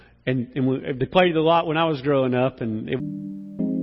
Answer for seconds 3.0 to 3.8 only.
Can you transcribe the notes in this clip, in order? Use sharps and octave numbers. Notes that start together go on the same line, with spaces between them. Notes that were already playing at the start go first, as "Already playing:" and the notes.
Already playing: D#3 G3 D4
F3 G#3 C4 D#4